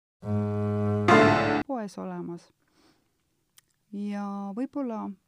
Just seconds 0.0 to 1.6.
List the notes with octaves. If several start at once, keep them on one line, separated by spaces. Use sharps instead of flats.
G#2
B1 A2 D3 A3 F4